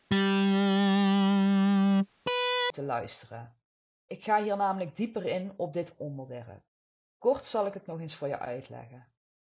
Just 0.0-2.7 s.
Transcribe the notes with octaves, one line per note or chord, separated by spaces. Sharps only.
G3
B4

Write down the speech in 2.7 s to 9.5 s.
te luisteren. Ik ga hier namelijk dieper in op dit onderwerp. Kort zal ik het nog eens voor je uitleggen.